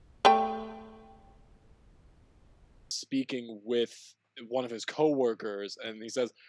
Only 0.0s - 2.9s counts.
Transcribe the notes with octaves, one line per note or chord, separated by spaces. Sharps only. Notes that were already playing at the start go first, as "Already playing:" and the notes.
A3 G5